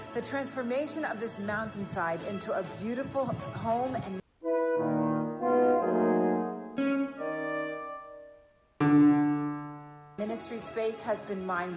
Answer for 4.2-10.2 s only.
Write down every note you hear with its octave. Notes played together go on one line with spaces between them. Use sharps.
E4 B4
A#2 D#3
G#2 B2 B3 F4
F#3 A3 A#3 D#4 G#4 C5
C#4
D#3 D5
D3